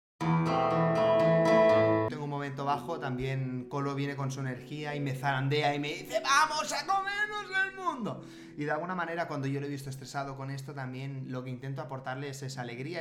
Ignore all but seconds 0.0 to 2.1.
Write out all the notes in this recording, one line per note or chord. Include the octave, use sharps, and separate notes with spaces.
E2
B2 A3 C4
E3
A3 E4
E3
A3 E4
A2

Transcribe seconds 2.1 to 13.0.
tengo un momento bajo, también Colo viene con su energía y me zarandea y me dice, vamos a comernos el mundo. Y de alguna manera, cuando yo lo he visto estresado con esto, también lo que intento aportarle es esa alegría,